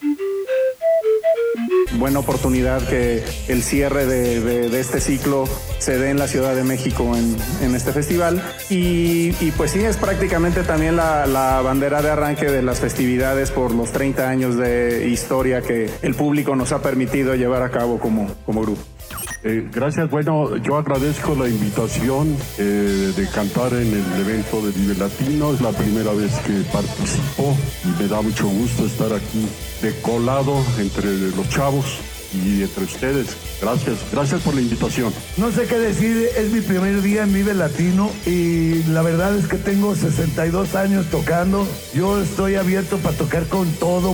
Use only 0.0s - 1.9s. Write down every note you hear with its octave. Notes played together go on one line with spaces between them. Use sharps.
D4
G4
C5
E5
A4
E5
A#4
A#3
F#4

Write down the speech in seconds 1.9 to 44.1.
buena oportunidad que el cierre de, de- de este ciclo se dé en la Ciudad de México en, en este festival. Y, y pues sí, es prácticamente también la, bandera de arranque de las festividades por los 30 años de historia que el público nos ha permitido llevar a cabo como, como grupo. Eh, gracias, bueno, yo agradezco la invitación eh, de cantar en el evento de Vive Latino, es la primera vez que participo y me da mucho gusto estar aquí de colado entre los chavos y entre ustedes. Gracias, gracias por la invitación. No sé qué decir, es mi primer día en Vive Latino y la verdad es que tengo 62 años tocando. Yo estoy abierto para tocar con todo